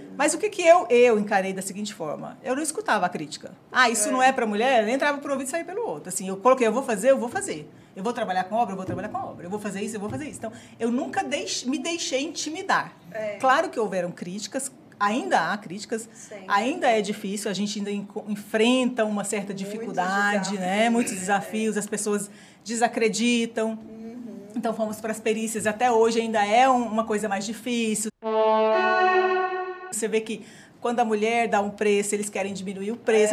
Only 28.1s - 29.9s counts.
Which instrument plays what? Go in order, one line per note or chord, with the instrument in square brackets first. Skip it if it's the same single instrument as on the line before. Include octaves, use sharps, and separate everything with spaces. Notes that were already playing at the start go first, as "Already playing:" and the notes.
[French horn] A3
[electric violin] F#4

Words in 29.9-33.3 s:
Você vê que quando a mulher dá um preço, eles querem diminuir o preço.